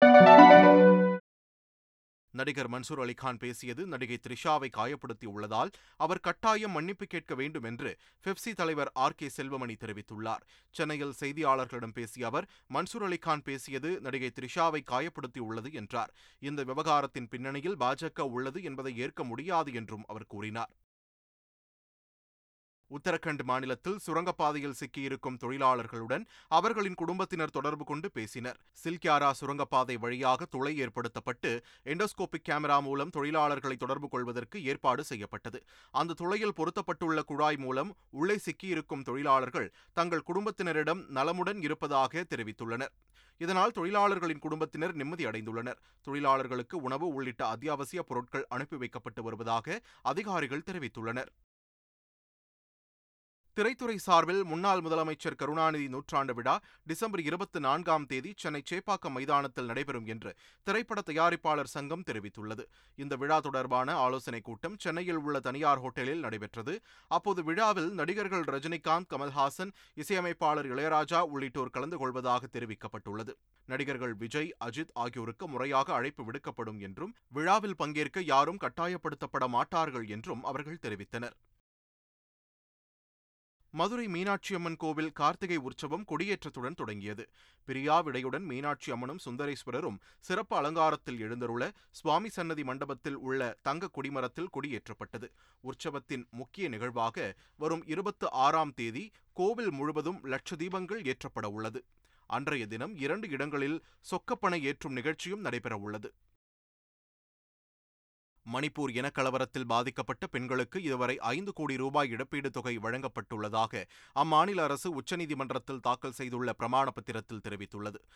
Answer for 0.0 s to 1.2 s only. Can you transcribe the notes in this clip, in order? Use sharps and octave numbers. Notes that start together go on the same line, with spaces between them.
B3 D5 F#5
D5 F#5
F#3
E5 A5
D4 F#5 B5
D5 F#5
F#3
B4